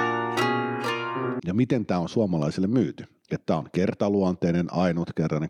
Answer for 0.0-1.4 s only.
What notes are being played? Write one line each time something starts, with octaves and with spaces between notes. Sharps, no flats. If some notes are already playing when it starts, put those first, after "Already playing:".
Already playing: A#2 D4 F#4 A#4
B2 C#4 E4 G#4
F4 A#4 D5
C3
B2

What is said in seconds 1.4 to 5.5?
ja miten tämä on suomalaisille myyty, että tämä on kertaluonteinen, ainutkertainen,